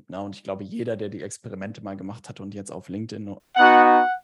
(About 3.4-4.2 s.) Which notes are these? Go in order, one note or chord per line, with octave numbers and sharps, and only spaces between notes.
B3 D#4 F#4 F#5
F#5